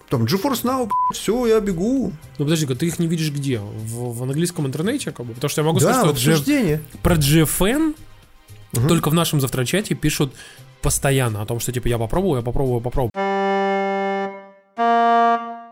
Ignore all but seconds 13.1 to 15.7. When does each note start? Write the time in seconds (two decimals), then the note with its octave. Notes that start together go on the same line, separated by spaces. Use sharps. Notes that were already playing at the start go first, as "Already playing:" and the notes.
13.16 G3
14.78 A#3